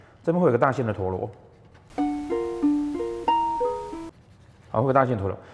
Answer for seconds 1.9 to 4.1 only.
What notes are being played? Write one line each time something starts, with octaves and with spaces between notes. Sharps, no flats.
D4 F#5
F4 A#4
D4
F4 A#4
E4 A#5
G#4 B4
E4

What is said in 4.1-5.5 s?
好，会有大线陀螺。